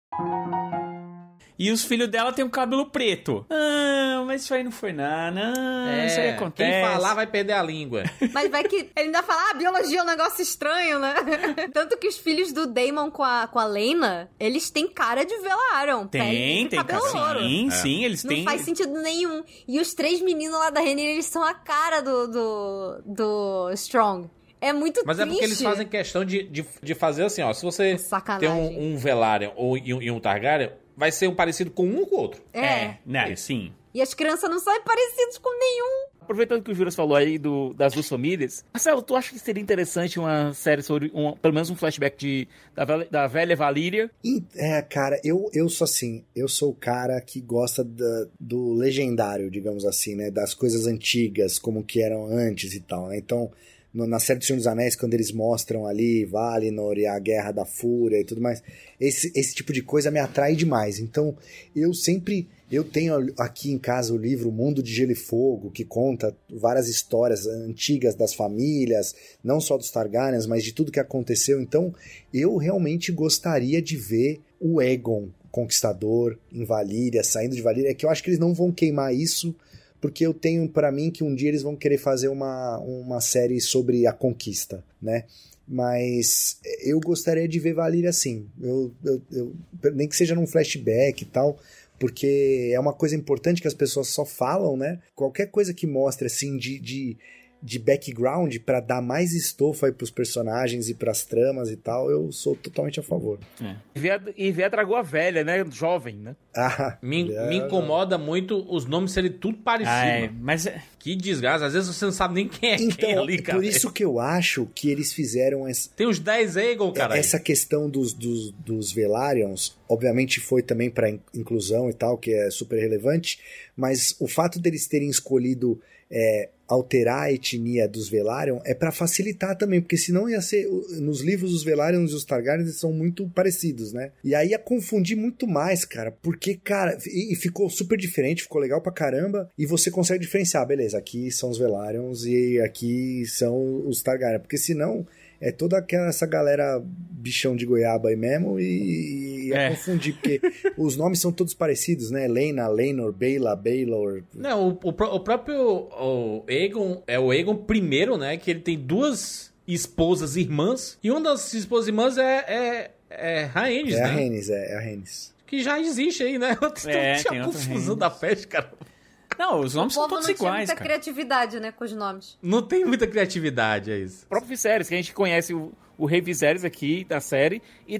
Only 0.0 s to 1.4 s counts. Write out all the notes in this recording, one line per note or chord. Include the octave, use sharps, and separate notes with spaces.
G#5 B5
F3
G#5
F#5 A#5
F3
F#5 A#5
F3 F5 G#5